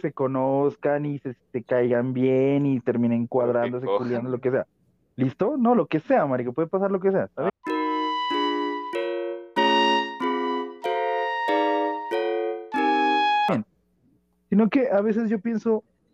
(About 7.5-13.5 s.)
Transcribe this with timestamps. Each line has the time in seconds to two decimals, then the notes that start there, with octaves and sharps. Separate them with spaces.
7.66 D#4 F#4 A#4 B5
8.30 D4 F4 G#4
8.93 F4 A#4 C#5
9.56 A3 C#4 F4 G#4 C#5 A#5
10.20 C4 F4 G#4 B5
10.84 F#4 A4 C5 F5 A#5
11.48 D#4 G#4 B4 D5 F5
12.11 F4 A4 C#5 F#5
12.74 C4 D#4 G4 A#4 G#5